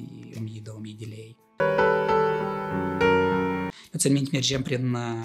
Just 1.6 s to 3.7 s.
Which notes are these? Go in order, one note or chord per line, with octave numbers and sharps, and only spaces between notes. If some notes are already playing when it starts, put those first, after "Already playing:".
Already playing: D#3 G3 A#4 B4 C#5
G3 A4 B4
G3 A4
G3
F#2
F#2 A#4
F#2